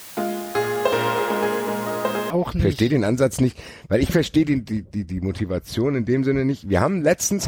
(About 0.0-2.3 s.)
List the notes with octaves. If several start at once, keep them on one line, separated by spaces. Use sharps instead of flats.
G#3 F4
A#2 G#4
C5
A#2 A#4
G#4
G#3
G#4
G#3 A#4
D#5
G#3 C5
G#4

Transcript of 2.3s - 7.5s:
auch Ich nicht. verstehe den Ansatz nicht, weil ich verstehe die, die, die, die Motivation in dem Sinne nicht. Wir haben letztens